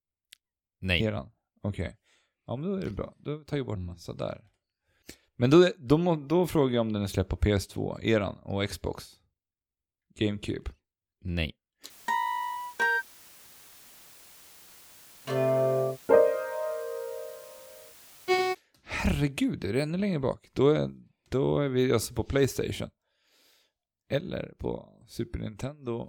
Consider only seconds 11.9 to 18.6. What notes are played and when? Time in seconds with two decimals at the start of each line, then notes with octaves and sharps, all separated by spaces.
12.08 A#5 B5
12.80 A#4 A#5 G6
15.27 C3 A3 F4 D5
16.09 A#4 C5 D5 D#5
18.29 F#4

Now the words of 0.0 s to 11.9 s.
Nej. Okej. Ja, men då är det bra. Då tar jag bort Mm. massa där. Men då, då, då frågar jag om den är släppt på PS2, eran, och Xbox. GameCube. Nej.